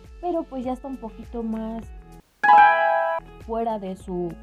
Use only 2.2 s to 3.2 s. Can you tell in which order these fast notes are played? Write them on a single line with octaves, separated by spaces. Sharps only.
G#5 B5 E5 G5